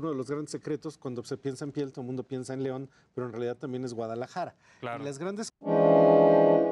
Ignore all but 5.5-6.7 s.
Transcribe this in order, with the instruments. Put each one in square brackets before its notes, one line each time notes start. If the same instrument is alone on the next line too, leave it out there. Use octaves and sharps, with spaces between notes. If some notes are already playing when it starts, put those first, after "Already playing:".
[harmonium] E3 F3 G#3 C#4 D4